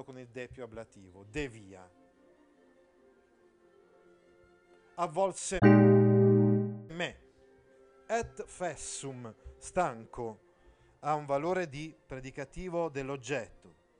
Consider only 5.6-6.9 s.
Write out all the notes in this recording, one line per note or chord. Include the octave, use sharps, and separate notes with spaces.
A#2 G#3 D#4 G4